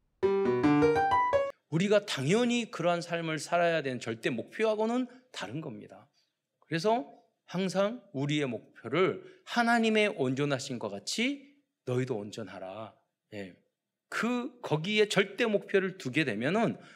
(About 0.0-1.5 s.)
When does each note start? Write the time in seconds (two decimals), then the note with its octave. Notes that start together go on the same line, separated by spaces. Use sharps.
0.23 G3
0.45 B2
0.63 D3
0.82 A#4
0.96 G5
1.11 B5
1.33 C#5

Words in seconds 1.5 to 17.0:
우리가 당연히 그러한 삶을 살아야 되는 절대 목표하고는 다른 겁니다. 그래서 항상 우리의 목표를 하나님의 온전하신 것 같이 너희도 온전하라. 예. 그 거기에 절대 목표를 두게 되면은